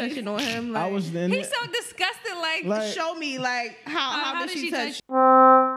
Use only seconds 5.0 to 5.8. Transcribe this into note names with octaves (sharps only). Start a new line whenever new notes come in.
C4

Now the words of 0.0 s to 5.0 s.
bitch touching on him. Like, I was in He's so disgusted. Like, Like- show me like how uh, how, how did, did she, she touch, touch